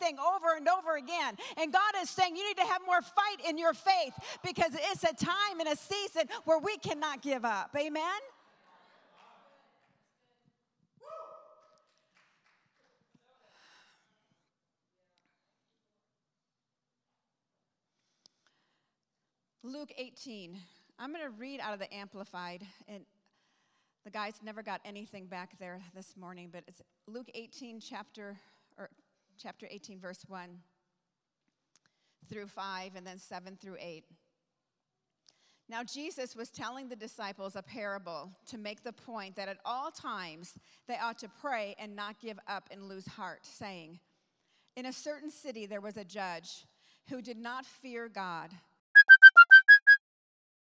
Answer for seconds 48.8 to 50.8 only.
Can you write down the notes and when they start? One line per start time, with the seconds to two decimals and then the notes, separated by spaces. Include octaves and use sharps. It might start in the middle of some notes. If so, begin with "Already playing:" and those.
48.96 G#6
49.09 G6
49.22 G6
49.37 F6
49.51 G6
49.69 G#6
49.87 G#6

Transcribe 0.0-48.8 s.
thing over and over again. And God is saying you need to have more fight in your faith because it's a time and a season where we cannot give up. Amen? Luke 18. I'm going to read out of the Amplified, and the guys never got anything back there this morning, but it's Luke 18, chapter or chapter 18, verse 1 through 5, and then 7 through 8. Now, Jesus was telling the disciples a parable to make the point that at all times they ought to pray and not give up and lose heart, saying, In a certain city there was a judge who did not fear God